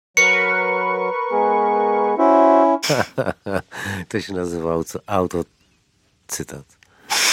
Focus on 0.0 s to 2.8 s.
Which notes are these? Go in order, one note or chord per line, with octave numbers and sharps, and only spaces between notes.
F#3 A#4 B4 C#6 C#7
G#3 B3 G#4
C#4 E4 F#4 C5 E5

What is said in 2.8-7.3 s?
to się nazywa auto- autocytat.